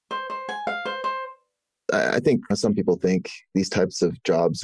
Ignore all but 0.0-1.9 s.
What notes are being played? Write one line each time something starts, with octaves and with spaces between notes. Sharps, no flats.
C5
C5
G#5
F5
C5
C5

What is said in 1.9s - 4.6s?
I think some people think these types of jobs